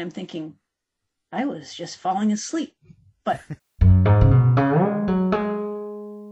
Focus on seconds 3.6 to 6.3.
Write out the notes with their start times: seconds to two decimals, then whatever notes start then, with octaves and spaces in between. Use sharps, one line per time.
3.81 F#2
4.05 G#2
4.21 C#3
4.31 B2
4.57 C#3
4.82 G#3
5.08 F#3
5.32 G#3